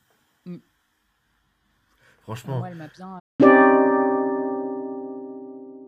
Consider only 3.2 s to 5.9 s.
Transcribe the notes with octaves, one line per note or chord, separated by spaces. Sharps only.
C4 C#4 D#4 G4 D5